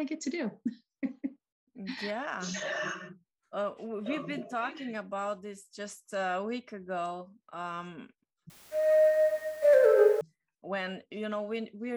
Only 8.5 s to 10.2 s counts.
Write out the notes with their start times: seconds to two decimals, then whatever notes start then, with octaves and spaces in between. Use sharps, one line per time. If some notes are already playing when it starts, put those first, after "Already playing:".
8.73 D#5
9.63 D5
9.74 C5
9.85 A4
9.96 G#4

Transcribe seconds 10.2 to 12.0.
when you know when we're